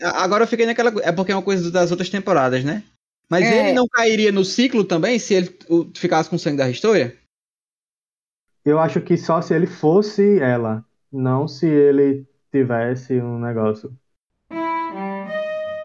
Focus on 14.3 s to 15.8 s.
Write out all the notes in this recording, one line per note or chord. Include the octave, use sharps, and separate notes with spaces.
E4
G3
D#5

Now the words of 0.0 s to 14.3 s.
a- Agora eu fiquei naquela. É porque é uma coisa das outras temporadas, né? Mas É. ele não cairia no ciclo também se ele o- ficasse com o sangue da história? Eu acho que só se ele fosse ela, não se ele tivesse um negócio.